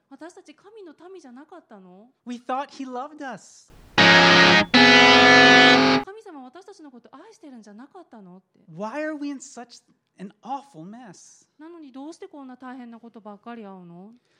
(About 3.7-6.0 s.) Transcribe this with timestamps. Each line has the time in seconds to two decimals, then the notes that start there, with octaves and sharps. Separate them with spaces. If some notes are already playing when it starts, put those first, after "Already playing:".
3.98 F3 G#3 C#4 D#4
4.74 B3 C4 G#4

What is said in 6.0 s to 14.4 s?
神様は私たちのこと愛してるんじゃなかったのって Why are we in such an awful mess? なのにどうしてこんな大変なことばっかり会うの